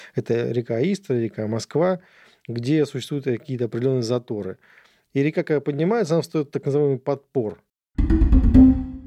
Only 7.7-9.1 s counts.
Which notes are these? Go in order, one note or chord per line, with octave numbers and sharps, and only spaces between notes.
D4
E4
D4
C4
A#3
C4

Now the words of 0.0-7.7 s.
Это река Истра, река Москва, где существуют какие-то определенные заторы. И река, когда поднимается, она стоит так называемый подпор.